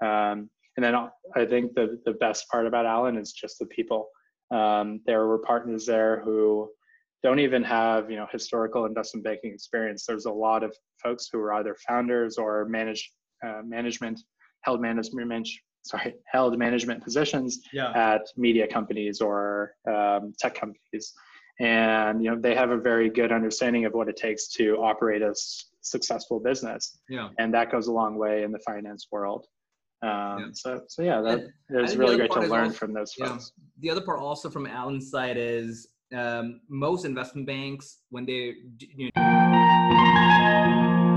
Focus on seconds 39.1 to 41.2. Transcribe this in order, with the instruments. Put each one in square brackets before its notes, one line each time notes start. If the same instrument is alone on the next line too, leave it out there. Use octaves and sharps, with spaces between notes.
[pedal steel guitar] F3 A#3 G5
A#5
F3 A#3 A#5
C6
A#5
G#5
A#5
G#5
D#5
F3 A#3